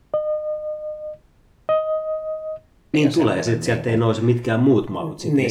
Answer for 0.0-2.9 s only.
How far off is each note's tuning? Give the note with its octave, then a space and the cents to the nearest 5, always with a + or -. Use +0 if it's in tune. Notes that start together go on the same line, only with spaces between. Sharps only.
D#5 -35
D#5 +10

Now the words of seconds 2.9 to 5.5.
Niin ja tulee, ja sitten sieltä ei nouse mitkään muut maut sitten Niin.